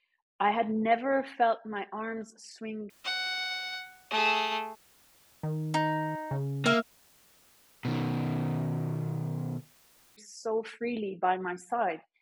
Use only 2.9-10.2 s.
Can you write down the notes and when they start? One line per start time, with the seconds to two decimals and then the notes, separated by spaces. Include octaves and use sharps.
3.05 F#5
4.11 A3 G#4
5.43 D#3
5.74 D#4
6.31 C#3
6.66 A#3 E5 F5
7.85 B2 D#3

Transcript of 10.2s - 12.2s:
so freely by my side.